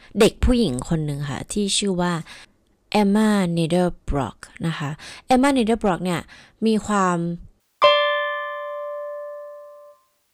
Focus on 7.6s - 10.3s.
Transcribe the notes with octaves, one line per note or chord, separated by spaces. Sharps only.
D5 C6 D6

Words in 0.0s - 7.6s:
เด็กผู้หญิงคนหนึ่งค่ะ ที่ชื่อว่าเอมมาเนเดอร์บร็อกนะคะเอมมาเนเดอร์บร็อกเนี่ยมีความ